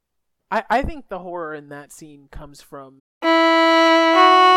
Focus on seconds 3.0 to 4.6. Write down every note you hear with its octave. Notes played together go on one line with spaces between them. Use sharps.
E4
F#4